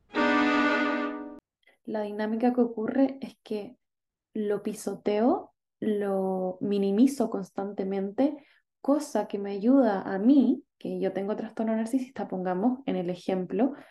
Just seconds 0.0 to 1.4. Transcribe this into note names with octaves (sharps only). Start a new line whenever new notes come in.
B3 D4 D#4 G#4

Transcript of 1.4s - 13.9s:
la dinámica que ocurre es que lo pisoteo, lo minimizo constantemente, cosa que me ayuda a mí, que yo tengo trastorno narcisista, pongamos en el ejemplo,